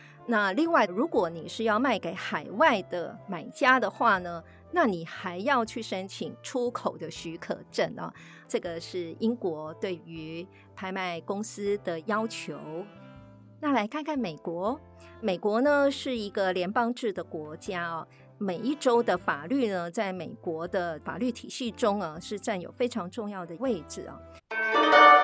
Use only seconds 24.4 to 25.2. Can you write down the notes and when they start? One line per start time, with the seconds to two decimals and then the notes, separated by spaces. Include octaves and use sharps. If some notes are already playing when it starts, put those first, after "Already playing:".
24.51 A3
24.72 D#4 F#4 A4 D5
24.83 D#5
24.92 C4 D5 F#5